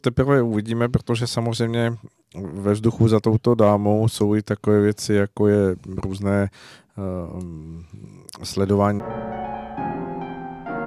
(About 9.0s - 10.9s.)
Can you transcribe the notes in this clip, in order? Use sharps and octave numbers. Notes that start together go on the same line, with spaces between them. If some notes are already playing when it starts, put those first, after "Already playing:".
Already playing: C2 A#2 F#3 A3
G5
F#5
G#5
G5
E2 C3 F3 G#5
G5
D#3 F#3 A#3 F5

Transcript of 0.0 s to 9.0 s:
teprve uvidíme, protože samozřejmě ve vzduchu za touto dámou jsou i takové věci, jako je různé sledování